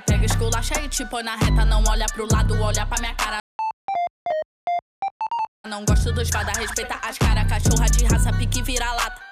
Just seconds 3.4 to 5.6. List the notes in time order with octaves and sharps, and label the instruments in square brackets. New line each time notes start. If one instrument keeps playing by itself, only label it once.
[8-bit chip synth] A5
G5
F5
F5
D#5
F5
G5
A5
A#5
A5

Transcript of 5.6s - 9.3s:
Não gosto dos fada, respeita as caras. Cachorra de raça, pique vira lata.